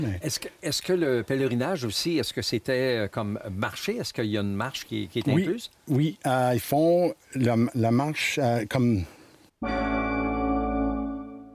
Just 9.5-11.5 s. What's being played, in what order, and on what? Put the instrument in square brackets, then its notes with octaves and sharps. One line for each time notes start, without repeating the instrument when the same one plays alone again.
[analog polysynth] A1 A3 C#4 D4 F#5 D6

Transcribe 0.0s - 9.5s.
Mais... Est-ce que, est-ce que le pèlerinage aussi, est-ce que c'était comme marché? Est-ce qu'il y a une marche qui, qui est Oui, incluse? oui ils font le- la marche comme...